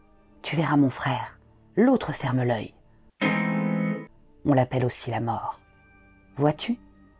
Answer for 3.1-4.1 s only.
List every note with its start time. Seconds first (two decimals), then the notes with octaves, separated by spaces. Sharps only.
3.22 E3 G#3 A3 B3 C4 D#4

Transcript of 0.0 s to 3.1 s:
tu verras mon frère, l'autre ferme l'œil.